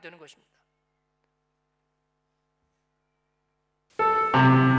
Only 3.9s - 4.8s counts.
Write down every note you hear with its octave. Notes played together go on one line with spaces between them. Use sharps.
A4
C3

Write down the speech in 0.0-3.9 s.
되는 것입니다.